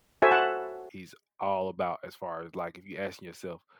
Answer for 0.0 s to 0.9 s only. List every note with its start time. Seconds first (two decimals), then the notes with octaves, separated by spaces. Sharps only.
0.22 F#4 A4 C5 E5 G#5
0.31 F#5 A5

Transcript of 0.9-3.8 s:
he's all about as far as like if you're asking yourself,